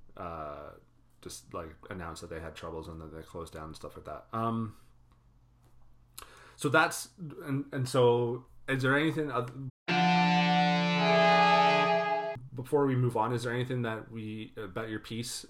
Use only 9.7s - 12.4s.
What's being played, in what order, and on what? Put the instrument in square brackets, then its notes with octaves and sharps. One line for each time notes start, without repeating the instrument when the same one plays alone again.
[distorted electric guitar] D3 D4 [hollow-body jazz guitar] F3 [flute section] F#5
[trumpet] G#4 [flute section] E5 G#5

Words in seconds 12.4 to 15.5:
before we move on? Is there anything that we about your piece?